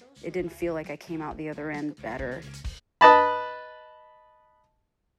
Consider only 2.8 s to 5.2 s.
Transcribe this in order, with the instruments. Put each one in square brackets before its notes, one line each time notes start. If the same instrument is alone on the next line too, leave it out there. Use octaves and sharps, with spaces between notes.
[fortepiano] B4 D#5 A5 B5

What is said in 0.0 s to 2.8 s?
it didn't feel like I came out the other end better.